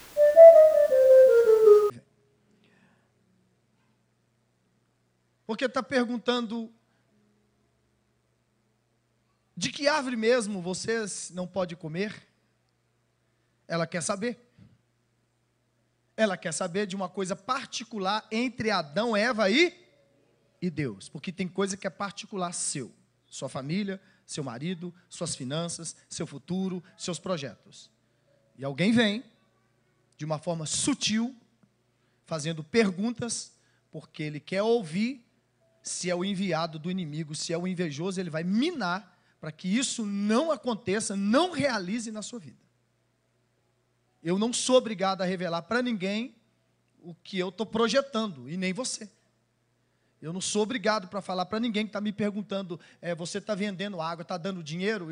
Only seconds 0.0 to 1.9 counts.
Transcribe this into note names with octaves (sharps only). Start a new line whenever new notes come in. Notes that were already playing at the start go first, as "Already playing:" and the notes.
D5
E5
D#5
D5
C5
C5
A#4
A4
G#4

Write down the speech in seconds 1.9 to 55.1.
vem? Porque está perguntando de que árvore mesmo vocês não pode comer? Ela quer saber. Ela quer saber de uma coisa particular entre Adão, Eva e, e Deus. Porque tem coisa que é particular seu. Sua família, seu marido, suas finanças, seu futuro, seus projetos. E alguém vem, de uma forma sutil, fazendo perguntas, porque ele quer ouvir se é o enviado do inimigo, se é o invejoso, ele vai minar para que isso não aconteça, não realize na sua vida. Eu não sou obrigado a revelar para ninguém o que eu estou projetando, e nem você. Eu não sou obrigado para falar para ninguém que está me perguntando, é, você está vendendo água, está dando dinheiro?